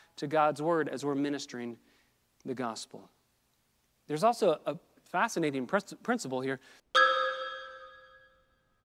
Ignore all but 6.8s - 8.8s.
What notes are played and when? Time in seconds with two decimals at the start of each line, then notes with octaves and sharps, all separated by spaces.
6.95 C5 D#6 E6 G6 G#6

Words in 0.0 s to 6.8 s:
to God's Word as we're ministering the gospel. There's also a fascinating principle here